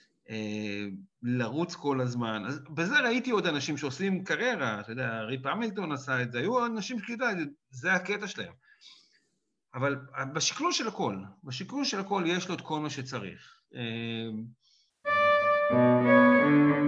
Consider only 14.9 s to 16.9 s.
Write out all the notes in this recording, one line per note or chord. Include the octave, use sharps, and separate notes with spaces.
D5
B2
B3 C#5
D3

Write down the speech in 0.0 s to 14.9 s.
אה, לרוץ כל הזמן. אז בזה ראיתי עוד אנשים שעושים קריירה, אתה יודע, ריפ המילטון עשה את זה, היו אנשים שכאילו, זה הקטע שלהם. אבל בשקלול של הכל, בשקלול של הכל יש לו את כל מה שצריך. אמ,